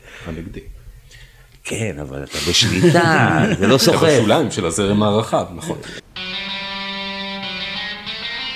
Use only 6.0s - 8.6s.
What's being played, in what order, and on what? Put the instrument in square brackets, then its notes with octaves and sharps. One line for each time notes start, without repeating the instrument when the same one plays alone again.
[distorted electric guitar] F#3
G3
G3
F#3
G3
G#3
A3
A#3
B3
C4